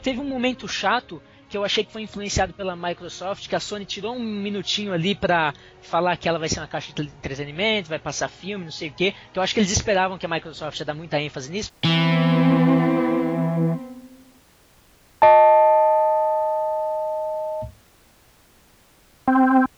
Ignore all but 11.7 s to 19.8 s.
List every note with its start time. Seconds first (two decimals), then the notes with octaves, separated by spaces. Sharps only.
11.85 E3 B3 C4
15.22 D#5 A5
19.28 C4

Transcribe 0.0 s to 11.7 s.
Teve um momento chato que eu achei que foi influenciado pela Microsoft, que a Sony tirou um minutinho ali pra falar que ela vai ser uma caixa de entretenimento, vai passar filme, não sei o que. Que eu acho que eles esperavam que a Microsoft ia dar muita ênfase nisso.